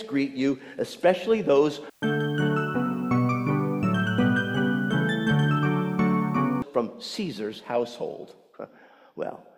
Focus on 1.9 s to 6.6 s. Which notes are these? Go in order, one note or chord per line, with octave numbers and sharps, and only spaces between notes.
D3 A3 G6
G6
D3 F#3 A3 F#6
E6
C#3 F#3 B3
B2 G3 B3 C#6
D6
D3 G3 B3 D6
A2 F#3 A3 E6
G6
F#6
B2 G3 B3 F#6
G6
C#3 G3 B3 F#6
C#3 E3 A3 G6
A6
D3 F#3 A3 G6
G6
E6
D3 F#3 A3 D6
D3 F#3 A3 C#6
C#3 F#3 B3 D6